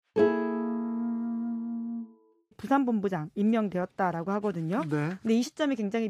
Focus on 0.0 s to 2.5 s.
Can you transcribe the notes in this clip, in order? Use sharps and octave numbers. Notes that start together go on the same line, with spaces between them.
A#3 E4 G#4 A4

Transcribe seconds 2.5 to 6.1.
부산본부장 임명되었다라고 하거든요. 네. 근데 이 시점이 굉장히